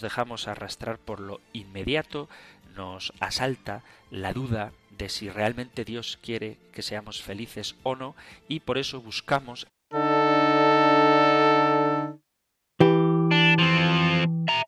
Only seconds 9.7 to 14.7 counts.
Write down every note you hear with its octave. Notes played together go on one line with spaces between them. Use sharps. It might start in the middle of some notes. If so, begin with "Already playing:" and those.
D3 D4 D#4 A4
E3 G4
D4
F3 C4
E5 A#5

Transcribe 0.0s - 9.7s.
dejamos arrastrar por lo inmediato, nos asalta la duda de si realmente Dios quiere que seamos felices o no y por eso buscamos